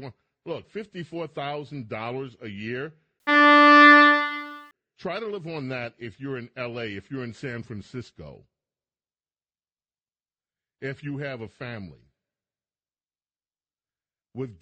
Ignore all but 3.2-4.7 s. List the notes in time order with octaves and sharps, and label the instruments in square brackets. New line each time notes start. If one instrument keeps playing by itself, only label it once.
[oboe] D4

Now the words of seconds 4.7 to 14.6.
Try to live on that if you're in LA, if you're in San Francisco, if you have a family. With